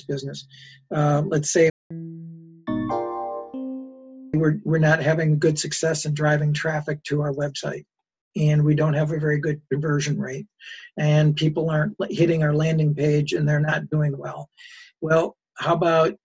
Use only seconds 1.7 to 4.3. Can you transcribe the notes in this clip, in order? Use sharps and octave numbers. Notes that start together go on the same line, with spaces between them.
E3
G#1 G#2 B2 D#4 C#6 A6
F4 G#4 A#4 D5 G5 C6
C4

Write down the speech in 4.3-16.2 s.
we're we're not having good success in driving traffic to our website, and we don't have a very good conversion rate, and people aren't hitting our landing page and they're not doing well. Well, how about